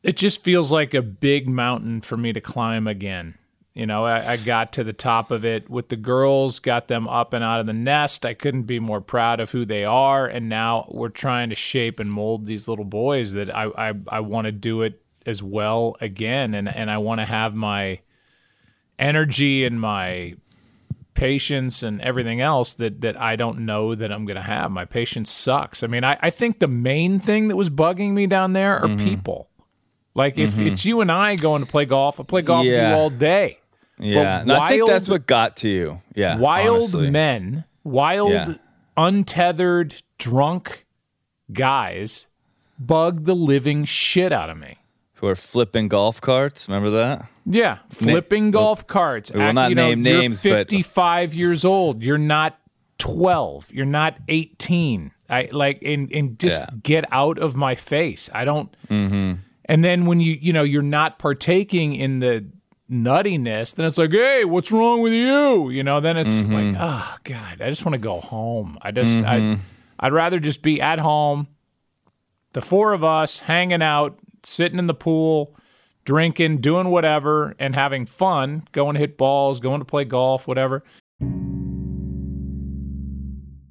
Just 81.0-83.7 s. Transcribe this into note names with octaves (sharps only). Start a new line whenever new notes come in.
C#2 B2 F#3 C#4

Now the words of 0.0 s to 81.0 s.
it just feels like a big mountain for me to climb again. You know, I, I, got to the top of it with the girls, got them up and out of the nest. I couldn't be more proud of who they are. And now we're trying to shape and mold these little boys that I, I, I want to do it as well again. And, and I want to have my energy and my patience and everything else that, that I don't know that I'm going to have. My patience sucks. I mean, I, I think the main thing that was bugging me down there are mm-hmm. people. Like if mm-hmm. it's you and I going to play golf, I play golf yeah. with you all day. Yeah, no, I think that's what got to you. Yeah, wild honestly. men, wild, yeah. untethered, drunk guys bug the living shit out of me. Who are flipping golf carts? Remember that? Yeah, flipping Na- golf carts. We will not you know, name names. You're 55 but... years old. You're not 12. You're not 18. I like and and just yeah. get out of my face. I don't. Mm-hmm. And then when you you know you're not partaking in the nuttiness, then it's like, hey, what's wrong with you? You know, then it's mm-hmm. like, oh God, I just want to go home. I just, mm-hmm. I, I'd rather just be at home, the four of us hanging out, sitting in the pool, drinking, doing whatever, and having fun, going to hit balls, going to play golf, whatever.